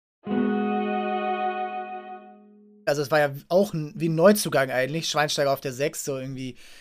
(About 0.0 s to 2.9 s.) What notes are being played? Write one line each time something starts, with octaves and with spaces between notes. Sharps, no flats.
G#3 B3 F#4 D#5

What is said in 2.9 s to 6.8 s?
Also es war ja auch ein, wie ein Neuzugang eigentlich. Schweinsteiger auf der Sechs, so irgendwie